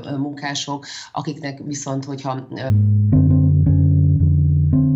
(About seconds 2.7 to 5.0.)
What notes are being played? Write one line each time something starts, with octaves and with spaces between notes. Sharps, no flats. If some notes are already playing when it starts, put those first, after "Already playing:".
Already playing: G#2 A#3
F#2 D3 C4
C4
F#2 D3 C#4
F2 D3
D3 C4